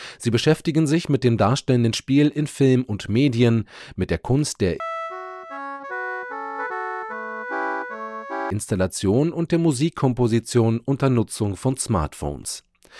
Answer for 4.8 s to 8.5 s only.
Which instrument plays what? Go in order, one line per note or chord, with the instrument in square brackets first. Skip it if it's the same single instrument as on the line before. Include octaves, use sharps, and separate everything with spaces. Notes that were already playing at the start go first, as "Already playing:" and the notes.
Already playing: [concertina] E5
F#4
C#4 C#5
C#5
F#4 B4
C#4 A4
B4
F#4 A4
A3 B4
C#4 E4 G4
A3 C#5
C#4 E4 G4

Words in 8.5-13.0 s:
Installation und der Musikkomposition unter Nutzung von Smartphones.